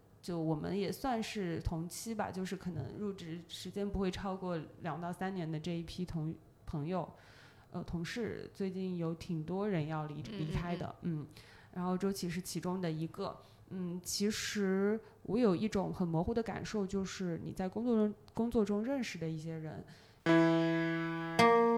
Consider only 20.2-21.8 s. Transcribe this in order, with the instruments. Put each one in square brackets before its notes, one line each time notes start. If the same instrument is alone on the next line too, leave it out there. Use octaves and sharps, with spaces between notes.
[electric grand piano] E3 E4
[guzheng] A#3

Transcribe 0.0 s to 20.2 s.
就我们也算是同期吧，就是可能入职时间不会超过两到三年的这一批同朋友，呃，同事最近有挺多人要离离开的，嗯，然后周琦是其中的一个。嗯，其实我有一种很模糊的感受，就是你在工作中工作中认识的一些人，